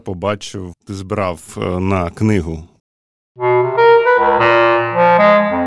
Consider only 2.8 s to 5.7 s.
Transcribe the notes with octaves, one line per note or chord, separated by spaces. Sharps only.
B2
C3
A#4
B4
C#2
A#2
F3
G#3
F2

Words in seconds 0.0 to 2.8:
побачив, ти збирав е, на книгу